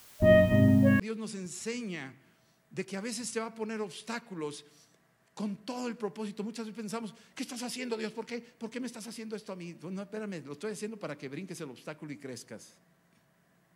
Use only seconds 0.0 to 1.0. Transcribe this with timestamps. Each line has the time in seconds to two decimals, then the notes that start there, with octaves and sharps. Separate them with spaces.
0.21 F#2 A#2 D#5
0.51 G#2 C3
0.83 C#5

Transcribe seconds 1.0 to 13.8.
Dios nos enseña de que a veces se va a poner obstáculos con todo el propósito. Muchas veces pensamos, ¿qué estás haciendo Dios? ¿Por qué, ¿Por qué me estás haciendo esto a mí? No, espérame, lo estoy haciendo para que brinques el obstáculo y crezcas.